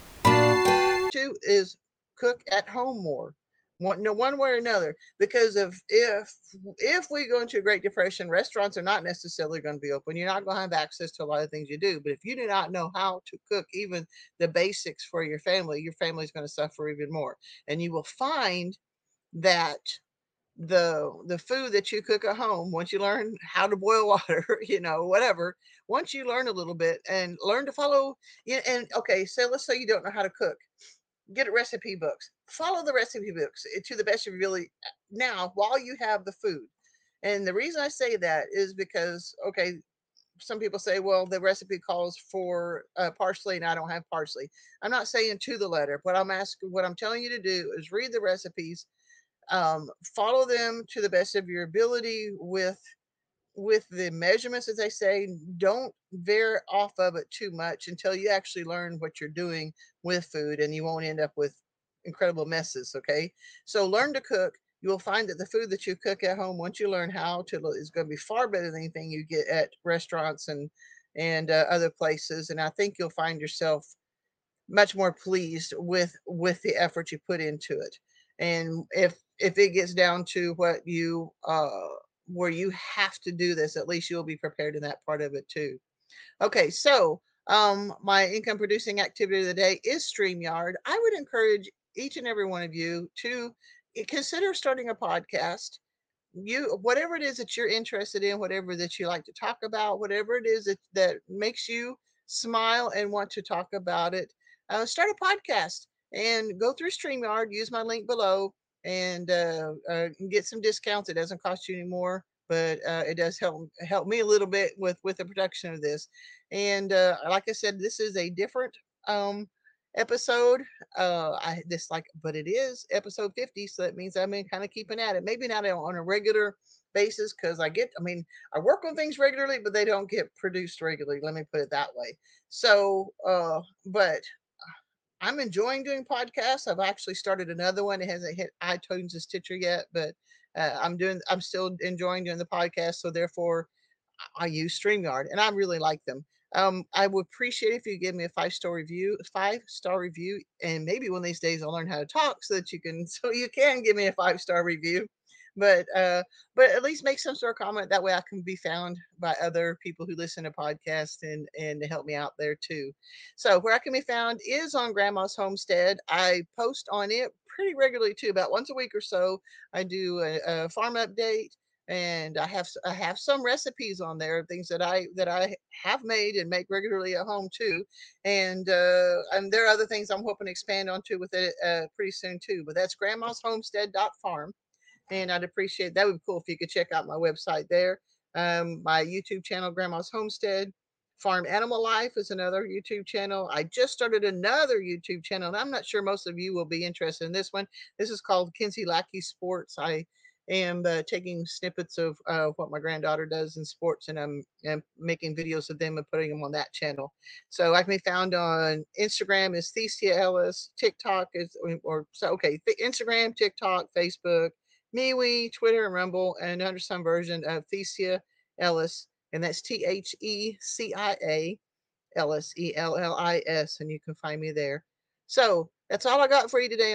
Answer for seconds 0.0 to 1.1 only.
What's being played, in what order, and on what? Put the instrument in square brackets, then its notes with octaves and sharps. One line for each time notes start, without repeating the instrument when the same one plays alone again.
[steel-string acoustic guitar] A#2 D4 [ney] F#4 [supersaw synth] A5 C7 [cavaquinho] B5
[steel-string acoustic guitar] B4 G5